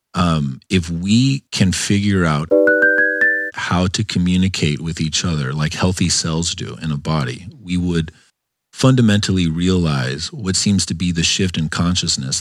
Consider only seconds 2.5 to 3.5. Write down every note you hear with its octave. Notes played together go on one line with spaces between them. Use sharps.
D#4 G4 B4 D5
F#6
G6
G#6
A6